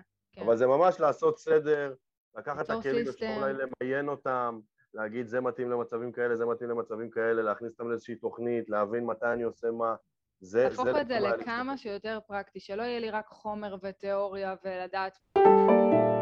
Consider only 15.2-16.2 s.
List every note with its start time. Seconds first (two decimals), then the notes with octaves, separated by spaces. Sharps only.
15.36 G4
15.45 G3 A4
15.68 A#3 D5
15.92 A#2 E5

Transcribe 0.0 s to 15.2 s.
כן. אבל זה ממש לעשות סדר, לקחת את הכלים, אפשר אולי למיין אותם, להגיד זה מתאים למצבים כאלה, זה מתאים למצבים כאלה, להכניס אותם לאיזושהי תוכנית, להבין מתי אני עושה מה. זה, להפוך זה את זה לכמה שיותר פרקטי, שלא יהיה לי רק חומר ותיאוריה ולדעת